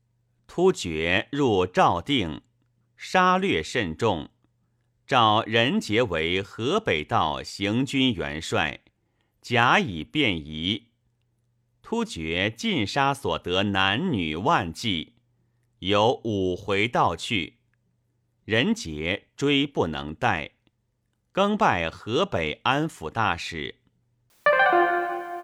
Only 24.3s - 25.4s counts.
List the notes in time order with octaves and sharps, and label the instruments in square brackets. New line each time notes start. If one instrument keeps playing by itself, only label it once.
[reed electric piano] D5
C5
G5
F#5
F4